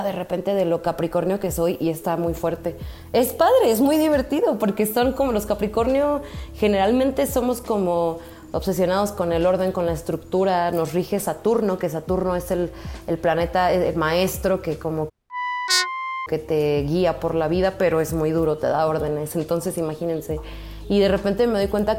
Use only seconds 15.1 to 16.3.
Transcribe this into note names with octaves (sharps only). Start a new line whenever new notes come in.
B5
F#4 C6